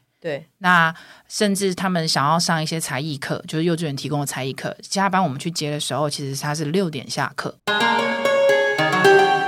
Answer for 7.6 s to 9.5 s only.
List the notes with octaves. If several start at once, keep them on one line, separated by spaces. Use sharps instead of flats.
G#3
A#3
C#5
C#5
G#4
D#3
F#3
G4
G5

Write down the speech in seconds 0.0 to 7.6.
对，那甚至他们想要上一些才艺课，就是幼稚园提供的才艺课。加班我们去接的时候，其实他是六点下课。